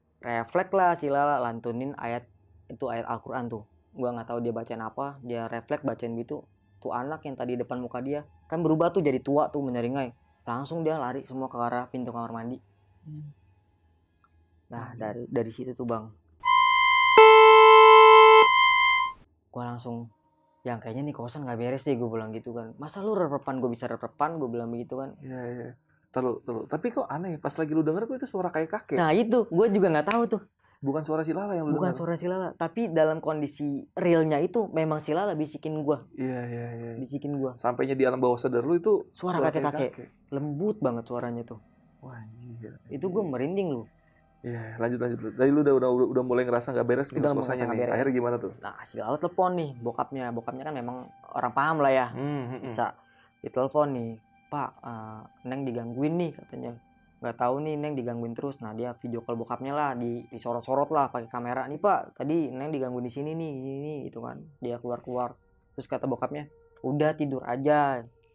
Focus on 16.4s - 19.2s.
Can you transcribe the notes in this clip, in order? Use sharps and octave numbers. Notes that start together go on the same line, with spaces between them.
B5 C6
A4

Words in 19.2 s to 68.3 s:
gua langsung yang kayaknya nih kosan nggak beres deh gue bilang gitu kan. Masa lu rep-repan gue bisa rep-repan gue bilang begitu kan. Iya, iya. Terus, terus. Tapi kok aneh, pas lagi lu denger kok itu suara kayak kakek. Nah itu gue juga nggak tahu tuh. Bukan suara si Lala yang lu Bukan denger. suara si Lala, tapi dalam kondisi realnya itu memang si Lala bisikin gua, Iya, iya, iya. bisikin gua. Sampainya di alam bawah sadar lu itu Suara kayak kakek-kakek. Lembut banget suaranya tuh. Wah, anjir. Itu gue merinding loh. Iya, lanjut lanjut. Dari lu udah udah udah, mulai ngerasa nggak beres nih merasa nih. beres. Akhirnya gimana tuh? Nah, si Lala telepon nih bokapnya. Bokapnya kan memang orang paham lah ya. Hmm, hmm, hmm. Bisa ditelepon nih, "Pak, eh, Neng digangguin nih," katanya. Nggak tahu nih Neng digangguin terus. Nah, dia video call bokapnya lah, di disorot-sorot lah pakai kamera. "Nih, Pak, tadi Neng digangguin di sini nih, ini nih." Itu kan. Dia keluar-keluar. Terus kata bokapnya, "Udah tidur aja.